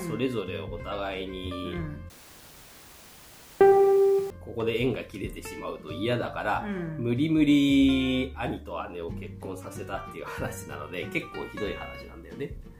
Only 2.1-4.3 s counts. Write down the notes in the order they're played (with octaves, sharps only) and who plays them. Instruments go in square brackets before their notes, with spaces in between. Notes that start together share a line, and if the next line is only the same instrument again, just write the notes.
[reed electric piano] G4